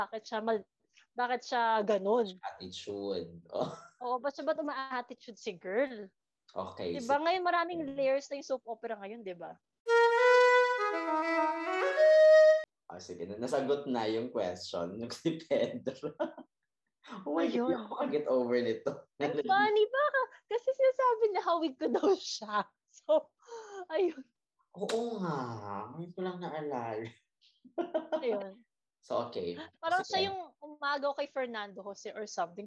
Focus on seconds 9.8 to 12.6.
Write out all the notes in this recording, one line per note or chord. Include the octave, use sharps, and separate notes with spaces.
A#4
A#4
B4
G#4
E4
D#4
E4
D#4
E4
F#4
C#5
D#5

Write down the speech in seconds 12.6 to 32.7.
Oh, sige. Nasagot na yung question ng si Pedro. Oh my God, ako get over nito. Ang funny ba? Kasi sinasabi na hawig ko daw siya. So, ayun. Oo nga. Ngayon ko lang naalala. Ayun. So, okay. Parang Kasi, siya yung umagaw kay Fernando Jose or something.